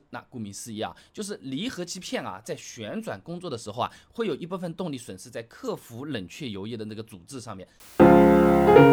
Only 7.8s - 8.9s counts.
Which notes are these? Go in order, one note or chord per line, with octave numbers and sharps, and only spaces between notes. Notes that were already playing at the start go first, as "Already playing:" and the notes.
C#2 C#3 F3
G#4
C#3 A#4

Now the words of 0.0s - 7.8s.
那顾名思义啊，就是离合器片啊，在旋转工作的时候啊，会有一部分动力损失在克服冷却油液的那个阻滞上面。